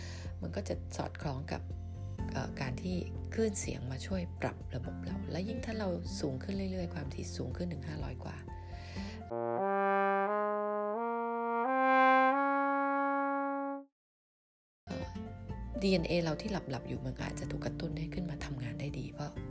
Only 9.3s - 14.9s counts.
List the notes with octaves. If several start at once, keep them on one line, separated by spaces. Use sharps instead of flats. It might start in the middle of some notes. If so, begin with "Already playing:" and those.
Already playing: A#2
G3
G#3
A#3
C4
C#4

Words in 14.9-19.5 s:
DNA เราที่หลับๆอยู่มันอาจจะถูกกระตุ้นให้ขึ้นมาทำงานได้ดี เพราะ